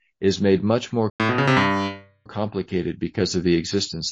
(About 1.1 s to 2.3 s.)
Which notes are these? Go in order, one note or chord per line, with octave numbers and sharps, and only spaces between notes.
A2
B2
C#3
C3
G2